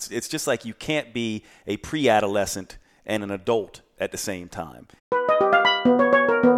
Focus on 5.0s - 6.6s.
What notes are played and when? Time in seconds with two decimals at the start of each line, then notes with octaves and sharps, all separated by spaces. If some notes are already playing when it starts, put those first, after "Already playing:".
5.12 B4
5.29 D#5
5.41 G4
5.53 F5
5.65 B5
5.85 B3
5.99 C#5
6.13 C#5
6.29 A#4
6.43 B3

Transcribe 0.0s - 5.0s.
It's it's just like you can't be a pre-adolescent and an adult at the same time.